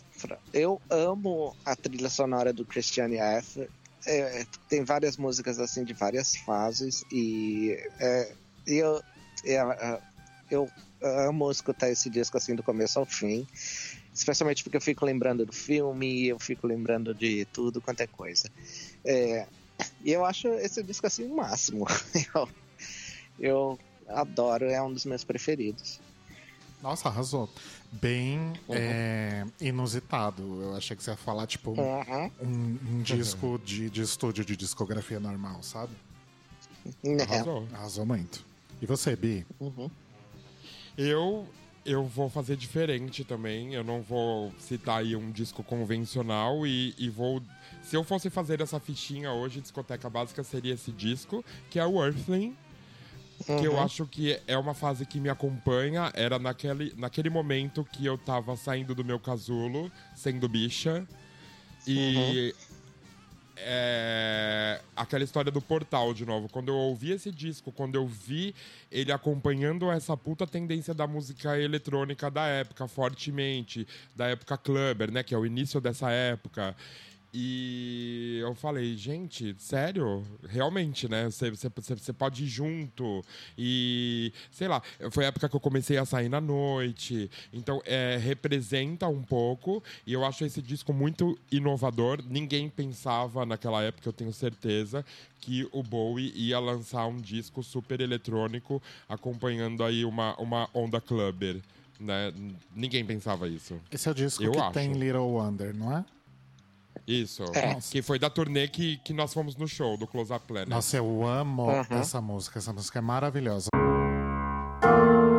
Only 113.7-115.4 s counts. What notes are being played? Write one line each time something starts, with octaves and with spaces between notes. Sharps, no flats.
C#2
E2 A#2 A3 A#3 F4 G5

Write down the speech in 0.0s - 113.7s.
eu amo a trilha sonora do Christiane F. É, tem várias músicas assim de várias fases e é, eu, é, eu amo escutar esse disco assim do começo ao fim. Especialmente porque eu fico lembrando do filme, eu fico lembrando de tudo quanto é coisa. É, e eu acho esse disco assim o máximo. eu, eu adoro, é um dos meus preferidos. Nossa, arrasou. Bem uhum. é, inusitado. Eu achei que você ia falar, tipo, uhum. um, um, disco uhum. de, de estúdio de discografia normal, sabe? É. Arrasou. Arrasou muito. E você, Bi? Uhum. Eu eu vou fazer diferente também. Eu não vou citar aí um disco convencional e, e, vou. Se eu fosse fazer essa fichinha hoje, discoteca básica seria esse disco, que é o Earthling. Uhum. Que eu uhum. acho que é uma fase que me acompanha. Era naquele, naquele momento que eu tava saindo do meu casulo, sendo bicha. E uhum é, aquela história do portal de novo. Quando eu ouvi esse disco, quando eu vi ele acompanhando essa puta tendência da música eletrônica da época, fortemente, da época clubber, né? Que é o início dessa época. E eu falei, gente, sério? Realmente, né? Você, você, você pode ir junto. E, sei lá, foi a época que eu comecei a sair na noite. Então, é, representa um pouco. E eu acho esse disco muito inovador. Ninguém pensava naquela época, eu tenho certeza, que o Bowie ia lançar um disco super eletrônico, acompanhando aí uma, uma onda clubber. Né? Ninguém pensava isso. Esse é o disco eu que acho. tem Little Wonder, não é? Isso. É. Que foi da turnê que, que nós fomos no show do Close Up Planet. Nossa, eu amo uhum. essa música. Essa música é maravilhosa.